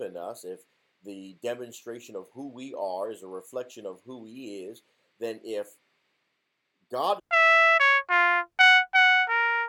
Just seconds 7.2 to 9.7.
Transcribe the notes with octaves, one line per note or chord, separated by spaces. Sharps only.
E5
C#5
F4
F#5
F#5
A#4